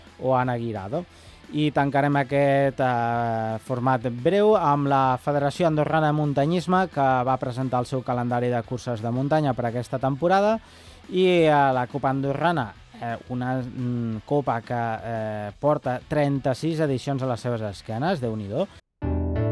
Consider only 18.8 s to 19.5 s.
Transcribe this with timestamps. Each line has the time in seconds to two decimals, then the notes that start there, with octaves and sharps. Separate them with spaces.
19.02 E2 B2 G3 D4
19.35 A2 A3 D4